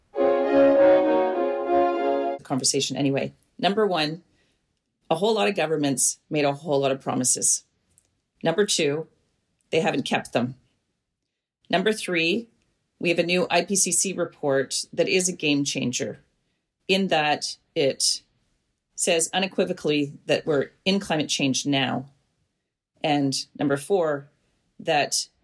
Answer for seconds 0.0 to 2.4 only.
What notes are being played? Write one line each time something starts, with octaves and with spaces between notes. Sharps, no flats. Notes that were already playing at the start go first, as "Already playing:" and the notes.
C4 F4 G#4 C#5
C#4 F4 G#4 D#5
C4 D#4 F#4 C#5
A#3 D#4 F#4 C#5
C4 F4 G#4
C#4 F4 G#4 F5
A#3 C#4 F4 G#4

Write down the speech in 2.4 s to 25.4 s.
the conversation. Anyway, number one, a whole lot of governments made a whole lot of promises. Number two, they haven't kept them. Number three, we have a new IPCC report that is a game changer in that it says unequivocally that we're in climate change now. And number four, that